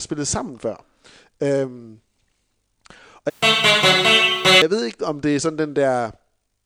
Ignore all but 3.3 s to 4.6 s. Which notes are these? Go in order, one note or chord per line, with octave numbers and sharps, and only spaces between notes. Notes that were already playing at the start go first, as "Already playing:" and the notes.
A3
G#3
F#3
A3
F#3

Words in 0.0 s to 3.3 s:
spillet sammen før. Øhm, og